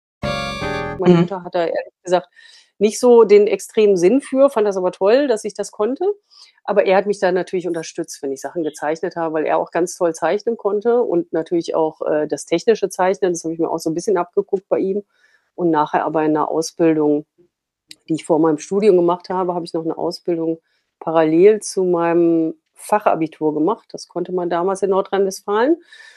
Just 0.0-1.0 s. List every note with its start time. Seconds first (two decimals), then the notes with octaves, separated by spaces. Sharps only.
0.23 F#1 C#2 B4 C#5 D5 F5 D6
0.61 E1 D2 B2 D4 G4 G#4 G5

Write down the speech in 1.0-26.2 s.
Meine mhm. Mutter hat da ehrlich gesagt nicht so den extremen Sinn für, fand das aber toll, dass ich das konnte. Aber er hat mich da natürlich unterstützt, wenn ich Sachen gezeichnet habe, weil er auch ganz toll zeichnen konnte und natürlich auch äh, das technische Zeichnen, das habe ich mir auch so ein bisschen abgeguckt bei ihm. Und nachher aber in einer Ausbildung, die ich vor meinem Studium gemacht habe, habe ich noch eine Ausbildung parallel zu meinem Fachabitur gemacht. Das konnte man damals in Nordrhein-Westfalen.